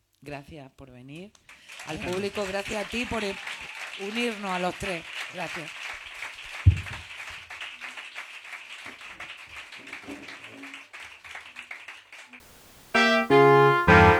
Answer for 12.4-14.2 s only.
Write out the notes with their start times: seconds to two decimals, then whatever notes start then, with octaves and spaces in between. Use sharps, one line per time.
12.95 A#3 G4 E5
13.30 C#3 F4 G#4
13.87 E2 G2 D#3 F3 G3 A4 B5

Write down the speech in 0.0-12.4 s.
Gracias por venir. Al público, gracias a ti por unirnos a los tres. Gracias.